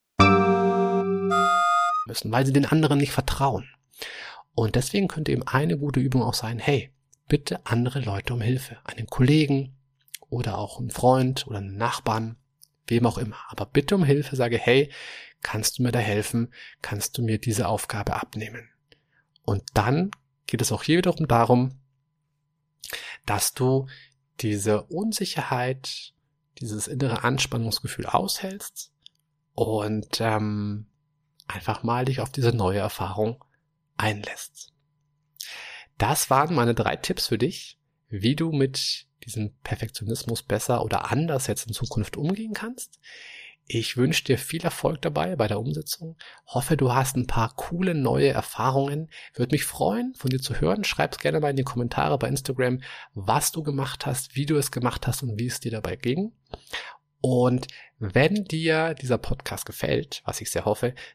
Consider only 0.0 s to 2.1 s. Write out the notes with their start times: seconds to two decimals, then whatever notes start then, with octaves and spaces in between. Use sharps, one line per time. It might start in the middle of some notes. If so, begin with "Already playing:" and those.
0.19 G2 F#3 A#3 G4 D6 E6
1.30 F5 D#6